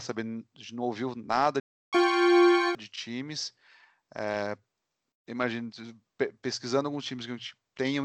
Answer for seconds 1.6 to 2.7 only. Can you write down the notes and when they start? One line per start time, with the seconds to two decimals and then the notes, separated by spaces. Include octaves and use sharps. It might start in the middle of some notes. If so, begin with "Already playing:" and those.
1.93 F4 G5 C#6